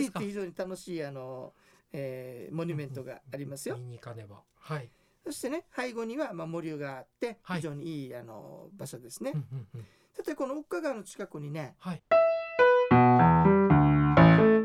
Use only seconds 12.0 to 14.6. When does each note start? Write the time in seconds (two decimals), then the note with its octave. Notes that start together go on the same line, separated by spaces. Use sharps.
12.11 E5
12.59 B4
12.91 B2
13.19 E2
13.45 G3
13.70 D2
14.17 A1
14.38 A3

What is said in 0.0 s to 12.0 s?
いて非常に楽しいあの、えーモニュメントがありますよ。見に行かねば。はい。そしてね背後にはまあ森生があってはい非常にいいあの場所ですね。うんうんうん。さてこの奥川の近くにねはい。